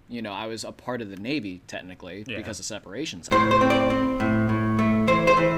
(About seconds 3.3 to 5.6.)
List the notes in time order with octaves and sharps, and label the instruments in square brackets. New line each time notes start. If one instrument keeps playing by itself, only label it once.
[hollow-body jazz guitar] A2 C5
C5
C4
D5
C4
A2
A2
A3
E3 C5
C5
E3